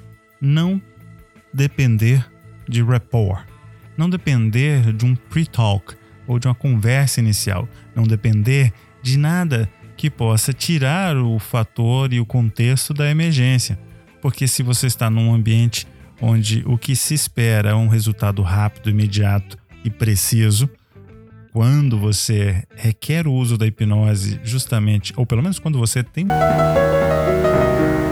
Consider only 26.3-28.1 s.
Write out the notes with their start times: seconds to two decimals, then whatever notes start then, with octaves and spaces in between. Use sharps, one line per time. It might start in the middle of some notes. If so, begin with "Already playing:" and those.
Already playing: D#2 F#5
26.41 E5
26.50 D#2
26.58 E5
26.75 D#2 C#5
26.92 C#5
27.01 D#2
27.11 D#5
27.27 F#3 E5
27.44 D#5
27.53 C2
27.61 D#5
27.79 D#3